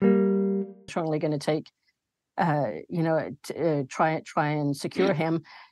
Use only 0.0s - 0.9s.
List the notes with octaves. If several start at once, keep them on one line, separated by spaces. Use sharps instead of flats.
G3 A#3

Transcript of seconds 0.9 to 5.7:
certainly going to take, uh, you know, t- uh, try try and secure yeah. him